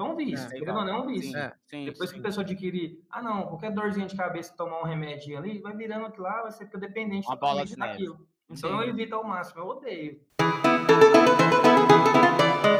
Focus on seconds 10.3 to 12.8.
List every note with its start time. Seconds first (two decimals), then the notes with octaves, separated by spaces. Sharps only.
10.39 E3 G#4
10.64 B3 E4
10.89 E3 A4
11.01 A4
11.14 B3 E4 A4
11.26 B4
11.39 E3 C5
11.52 B4
11.64 B3 E4 A4
11.77 G#4
11.89 E3 G#4
12.06 A4
12.14 B3 E4
12.23 F4
12.39 E3 D5
12.64 G#3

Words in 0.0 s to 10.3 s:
É um vício, É, querendo ou não, é um vício. Sim, É. sim, Depois que sim. a pessoa adquirir, ah não, qualquer dorzinha de cabeça tomar um remédio ali, vai virando aquilo lá, você fica dependente Uma bola de daquilo. Então Sim. eu evito ao máximo, eu odeio.